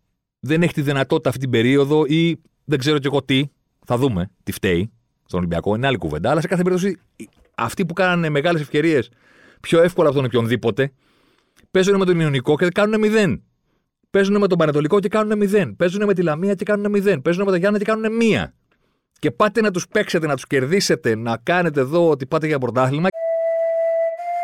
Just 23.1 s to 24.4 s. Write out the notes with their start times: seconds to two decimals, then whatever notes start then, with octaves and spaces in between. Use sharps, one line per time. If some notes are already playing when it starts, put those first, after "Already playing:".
23.14 E5
24.18 F5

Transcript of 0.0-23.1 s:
δεν έχει τη δυνατότητα αυτή την περίοδο ή δεν ξέρω κι εγώ τι. Θα δούμε τι φταίει στον Ολυμπιακό, είναι άλλη κουβέντα. Αλλά σε κάθε περίπτωση, αυτοί που κάνανε μεγάλες ευκαιρίες πιο εύκολα από τον οποιονδήποτε, παίζουν με τον Ιωνικό και κάνουν μηδέν. Παίζουν με τον Πανετολικό και κάνουν μηδέν. Παίζουν με τη Λαμία και κάνουν μηδέν. Παίζουν με τα Γιάννα και κάνουν μία. Και πάτε να τους παίξετε, να τους κερδίσετε, να κάνετε εδώ ότι πάτε για πρωτάθλημα